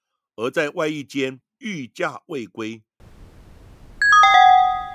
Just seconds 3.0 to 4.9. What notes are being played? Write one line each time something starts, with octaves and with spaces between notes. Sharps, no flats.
G#6
D#6
G5
F#5